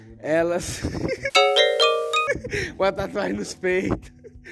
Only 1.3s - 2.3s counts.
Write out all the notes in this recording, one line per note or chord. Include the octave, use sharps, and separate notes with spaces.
G#4 C#5 F#5 E6 C#7 E7
A#4 C5 D5 A#6 C7
A#4 D#5 D6 D#7
D#6 D#7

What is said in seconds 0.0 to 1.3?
elas